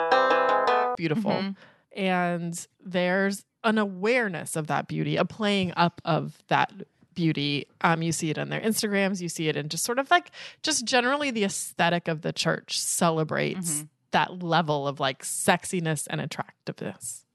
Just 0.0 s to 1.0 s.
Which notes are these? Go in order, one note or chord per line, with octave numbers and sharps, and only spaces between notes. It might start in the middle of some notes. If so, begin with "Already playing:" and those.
Already playing: E3
G3 C4
E3
G#3
A3 B3